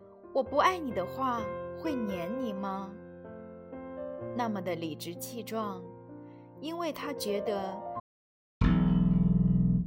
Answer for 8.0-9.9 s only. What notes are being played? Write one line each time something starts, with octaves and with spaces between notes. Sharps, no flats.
E1 B1